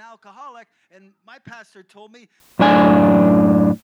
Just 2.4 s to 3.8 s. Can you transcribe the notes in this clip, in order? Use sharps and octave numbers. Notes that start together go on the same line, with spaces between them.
F#2 A2 D4 G#5